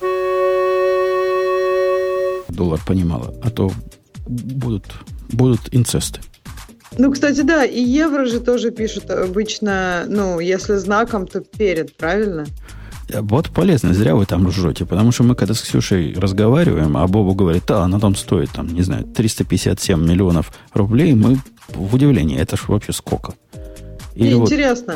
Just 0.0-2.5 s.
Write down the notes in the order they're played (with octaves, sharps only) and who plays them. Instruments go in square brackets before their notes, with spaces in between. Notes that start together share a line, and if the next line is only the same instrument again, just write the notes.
[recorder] F#4 [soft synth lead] C#5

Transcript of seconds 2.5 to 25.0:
доллар понимала, а то будут, будут инцесты. Ну, кстати, да, и евро же тоже пишут обычно, ну, если знаком, то перед, правильно? Вот полезно, зря вы там ржете, потому что мы когда с Ксюшей разговариваем, а Бобу говорит, да, она там стоит, там, не знаю, 357 миллионов рублей, мы в удивлении, это ж вообще сколько? Или Интересно.